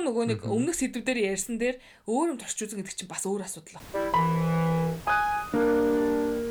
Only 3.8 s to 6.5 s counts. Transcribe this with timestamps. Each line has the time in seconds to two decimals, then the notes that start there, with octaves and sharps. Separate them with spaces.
3.94 G3 E4
4.14 C2 E3 B5
5.07 G#5 D#6 F#6
5.54 G3 A#3 D4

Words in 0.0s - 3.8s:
нөгөө нэг өмнөх сэдв дээр ярьсан дээр өөр юм торч үзэн гэдэг чинь бас өөр асуудал